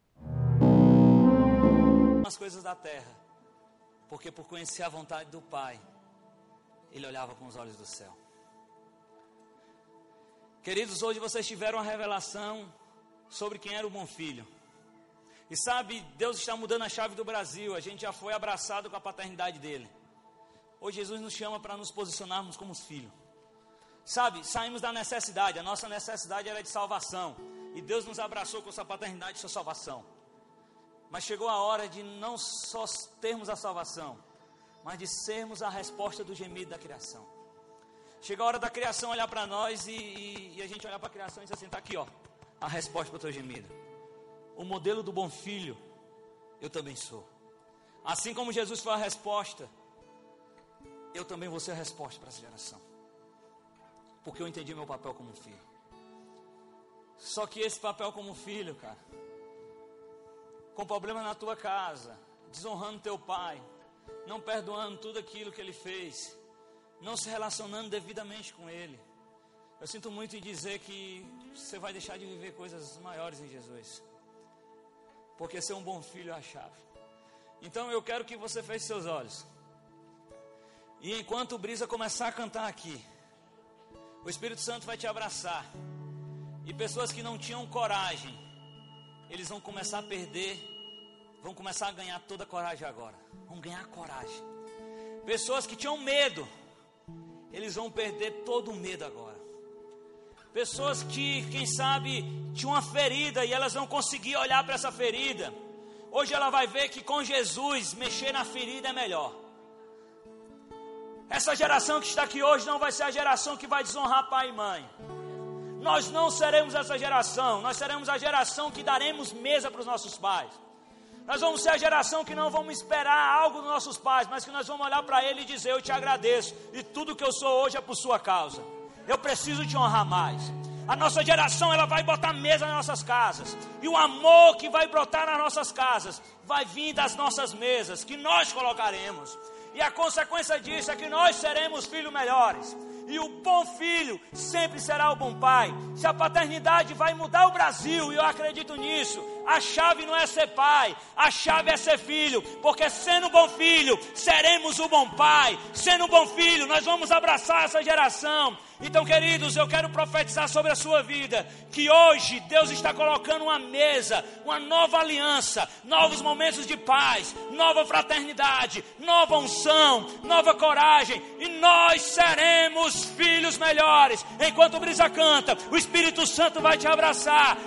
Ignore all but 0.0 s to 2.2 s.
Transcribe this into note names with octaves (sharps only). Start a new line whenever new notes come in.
D#2 B2
B1
C#2 C4
A1